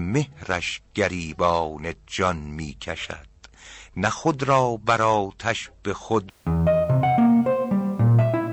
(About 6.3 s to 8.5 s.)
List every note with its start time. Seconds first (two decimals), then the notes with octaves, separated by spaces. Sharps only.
6.47 E2
6.67 D#5
6.89 C3
7.03 F#5
7.18 A#3
7.46 C5
7.71 G3
7.99 A#2
8.19 E5
8.34 E4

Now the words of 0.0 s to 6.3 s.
مهرش گریبان جان می کشد. نه خود را بر آتش به خود